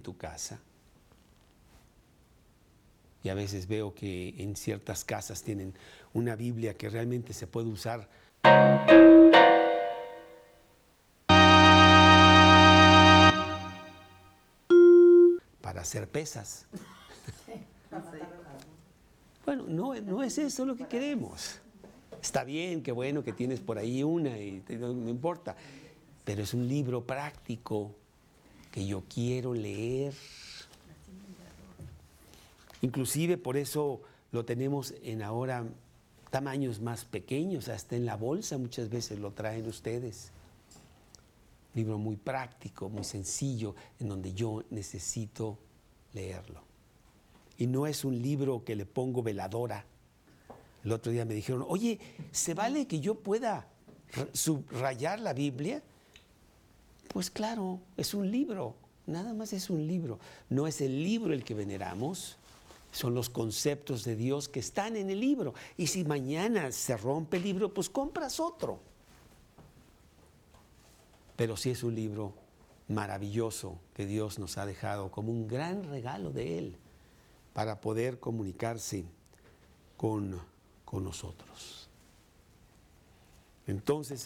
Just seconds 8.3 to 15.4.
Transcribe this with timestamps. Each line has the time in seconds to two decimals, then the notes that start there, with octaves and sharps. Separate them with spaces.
8.44 C#2 C5 C#5 D#5 F#5 A#5
8.88 E4 C5 C#5 D#5
9.33 B4 C5 D5 F5 F#5 A#5
11.29 F#2 D#4 G5 A#5
14.70 F4